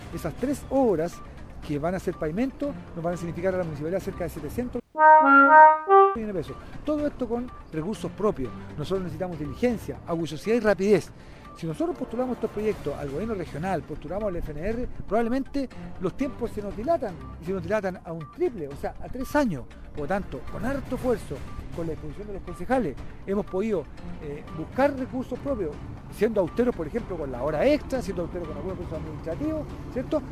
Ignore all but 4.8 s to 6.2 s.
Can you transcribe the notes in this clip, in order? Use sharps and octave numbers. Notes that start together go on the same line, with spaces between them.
D#4
C#4
D#4
G4